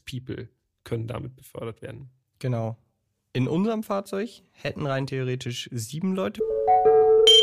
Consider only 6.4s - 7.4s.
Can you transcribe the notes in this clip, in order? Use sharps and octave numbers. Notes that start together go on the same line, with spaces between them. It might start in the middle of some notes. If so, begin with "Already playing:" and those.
Already playing: A4
C#5
F#5
A4
A4
A#4
G7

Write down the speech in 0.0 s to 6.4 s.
People können damit befördert werden. Genau. In unserem Fahrzeug hätten rein theoretisch sieben Leute